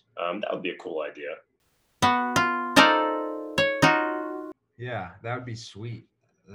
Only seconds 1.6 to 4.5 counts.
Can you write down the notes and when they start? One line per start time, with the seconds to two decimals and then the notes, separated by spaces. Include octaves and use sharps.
2.02 B3 F#4
2.36 F4
2.76 D#4 A4 A#4 C5 D5 F5
3.58 C#5
3.82 D#4 F4 F#4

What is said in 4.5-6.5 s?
Yeah, that would be sweet.